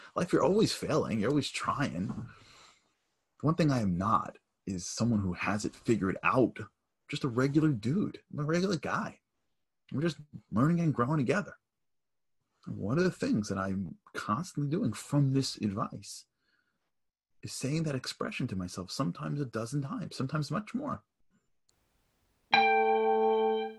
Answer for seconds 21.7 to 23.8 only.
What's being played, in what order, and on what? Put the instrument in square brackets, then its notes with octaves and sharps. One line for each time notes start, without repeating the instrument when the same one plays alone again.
[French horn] A3 [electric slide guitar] G5